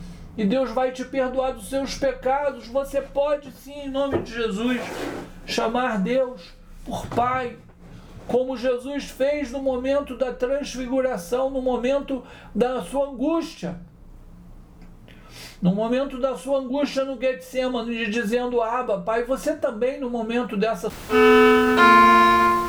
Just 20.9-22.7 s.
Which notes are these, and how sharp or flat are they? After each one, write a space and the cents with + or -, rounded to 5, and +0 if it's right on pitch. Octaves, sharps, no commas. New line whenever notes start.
B3 +30 A4 -30
A#3 -45 F4 +0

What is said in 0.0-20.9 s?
E Deus vai te perdoar dos seus pecados. Você pode sim, em nome de Jesus, chamar Deus por Pai como Jesus fez no momento da transfiguração, no momento da sua angústia. No momento da sua angústia no Getsemane, dizendo, Abba, Pai, você também no momento dessa